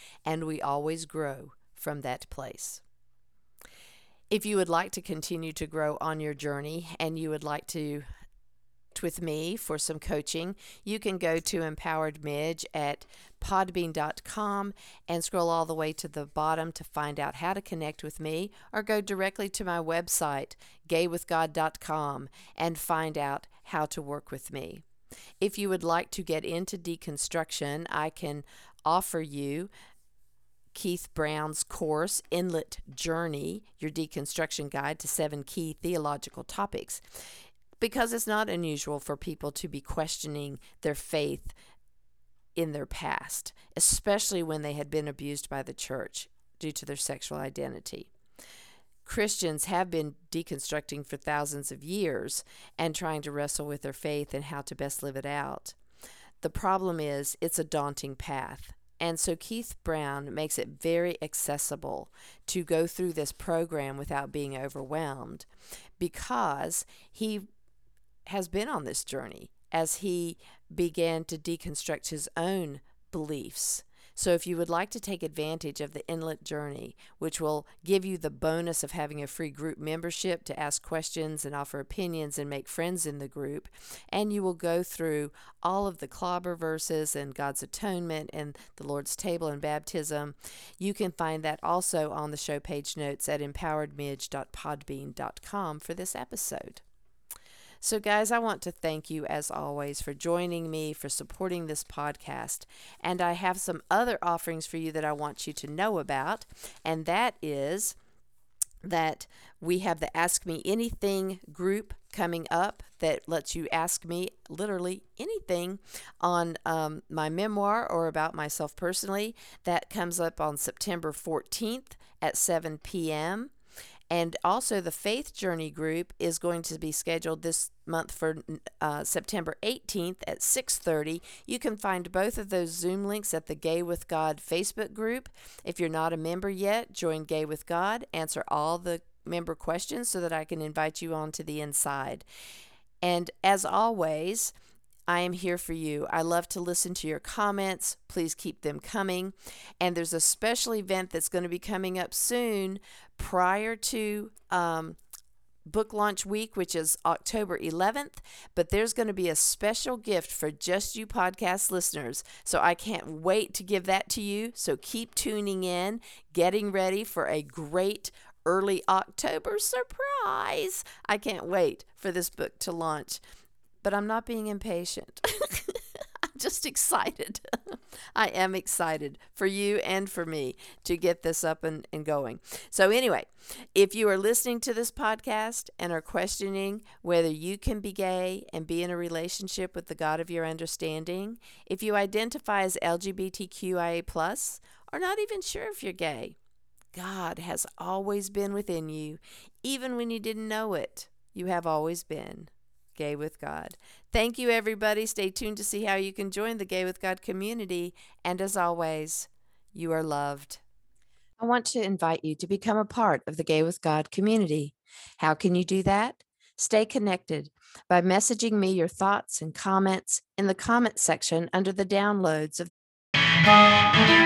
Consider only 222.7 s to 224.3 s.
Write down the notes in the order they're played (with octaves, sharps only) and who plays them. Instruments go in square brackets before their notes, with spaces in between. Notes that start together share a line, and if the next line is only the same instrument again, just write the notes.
[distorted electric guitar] E3 C#4
[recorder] G#3 [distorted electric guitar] D4 G#4
[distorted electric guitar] E3 G#3 [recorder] A3
[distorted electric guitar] G3 [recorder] E4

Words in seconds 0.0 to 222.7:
And we always grow from that place. If you would like to continue to grow on your journey and you would like to with me for some coaching, you can go to Empowered Midge at podbean.com and scroll all the way to the bottom to find out how to connect with me, or go directly to my website, gaywithgod.com, and find out how to work with me. If you would like to get into deconstruction, I can offer you Keith Brown's course, Inlet Journey, your deconstruction guide to seven key theological topics because it's not unusual for people to be questioning their faith in their past, especially when they had been abused by the church due to their sexual identity. Christians have been deconstructing for thousands of years and trying to wrestle with their faith and how to best live it out. The problem is, it's a daunting path. And so Keith Brown makes it very accessible to go through this program without being overwhelmed because he has been on this journey as he began to deconstruct his own beliefs. So, if you would like to take advantage of the Inlet Journey, which will give you the bonus of having a free group membership to ask questions and offer opinions and make friends in the group, and you will go through all of the clobber verses and God's atonement and the Lord's table and baptism, you can find that also on the show page notes at empoweredmidge.podbean.com for this episode. So, guys, I want to thank you as always for joining me, for supporting this podcast. And I have some other offerings for you that I want you to know about, and that is that we have the Ask Me Anything group coming up that lets you ask me literally anything on um, my memoir or about myself personally. That comes up on September 14th at 7 p.m. And also, the Faith Journey group is going to be scheduled this month for uh, September 18th at 6:30. You can find both of those Zoom links at the Gay with God Facebook group. If you're not a member yet, join Gay with God. Answer all the member questions so that I can invite you on to the inside. And as always, I am here for you. I love to listen to your comments. Please keep them coming. And there's a special event that's going to be coming up soon prior to um, book launch week, which is October 11th. But there's going to be a special gift for just you podcast listeners. So I can't wait to give that to you. So keep tuning in, getting ready for a great early October surprise. I can't wait for this book to launch but I'm not being impatient. I'm just excited. I am excited for you and for me to get this up and, and going. So, anyway, if you are listening to this podcast and are questioning whether you can be gay and be in a relationship with the God of your understanding, if you identify as LGBTQIA, or not even sure if you're gay, God has always been within you, even when you didn't know it. You have always been. Gay with God. Thank you, everybody. Stay tuned to see how you can join the Gay with God community. And as always, you are loved. I want to invite you to become a part of the Gay with God community. How can you do that? Stay connected by messaging me your thoughts and comments in the comment section under the downloads of